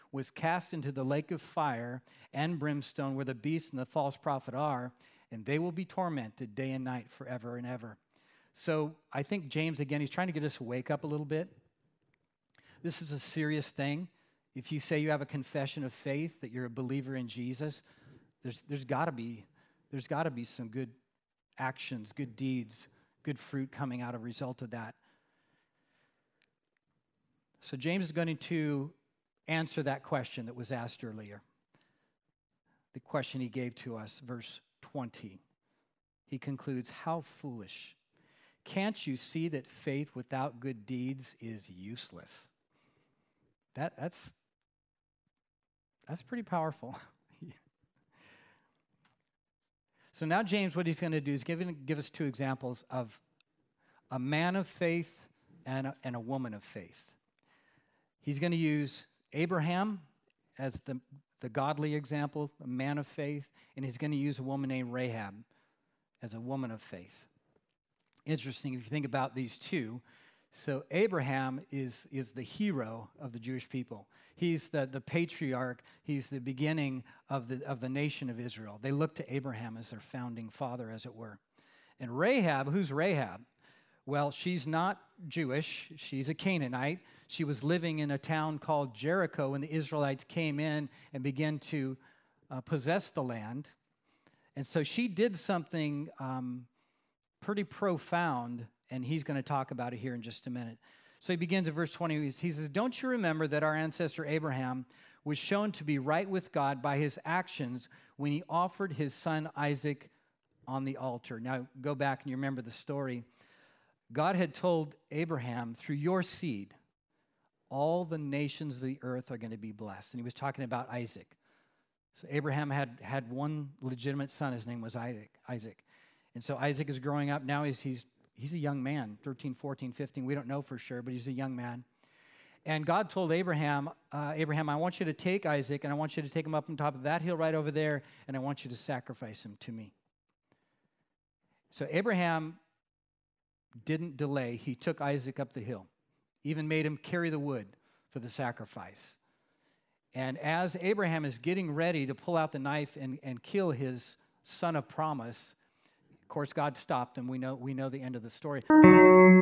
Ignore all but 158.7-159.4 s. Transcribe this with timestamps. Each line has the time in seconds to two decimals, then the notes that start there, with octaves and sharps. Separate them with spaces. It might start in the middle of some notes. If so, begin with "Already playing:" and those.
Already playing: D#4
158.84 F#3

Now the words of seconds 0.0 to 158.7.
was cast into the lake of fire and brimstone where the beast and the false prophet are, and they will be tormented day and night forever and ever. So I think James, again, he's trying to get us to wake up a little bit. This is a serious thing. If you say you have a confession of faith, that you're a believer in Jesus, there's, there's got to be there's got to be some good actions, good deeds, good fruit coming out of result of that. So James is going to answer that question that was asked earlier. The question he gave to us, verse 20. He concludes, How foolish. Can't you see that faith without good deeds is useless? That, that's, that's pretty powerful. So now, James, what he's going to do is give, give us two examples of a man of faith and a, and a woman of faith. He's going to use Abraham as the, the godly example, a man of faith, and he's going to use a woman named Rahab as a woman of faith. Interesting if you think about these two. So Abraham is, is the hero of the Jewish people. He's the, the patriarch. He's the beginning of the, of the nation of Israel. They look to Abraham as their founding father, as it were. And Rahab, who's Rahab? Well, she's not Jewish. She's a Canaanite. She was living in a town called Jericho when the Israelites came in and began to uh, possess the land. And so she did something um, pretty profound and he's going to talk about it here in just a minute. So he begins at verse 20. He says, Don't you remember that our ancestor Abraham was shown to be right with God by his actions when he offered his son Isaac on the altar? Now, go back and you remember the story. God had told Abraham, through your seed, all the nations of the earth are going to be blessed. And he was talking about Isaac. So Abraham had, had one legitimate son. His name was Isaac. Isaac. And so Isaac is growing up. Now he's, he's he's a young man, 13, 14, 15. We don't know for sure, but he's a young man. And God told Abraham, uh, Abraham, I want you to take Isaac and I want you to take him up on top of that hill right over there, and I want you to sacrifice him to me. So Abraham didn't delay. He took Isaac up the hill, even made him carry the wood for the sacrifice. And as Abraham is getting ready to pull out the knife and, and kill his son of promise, course, God stopped him. We know, we know the end of the story.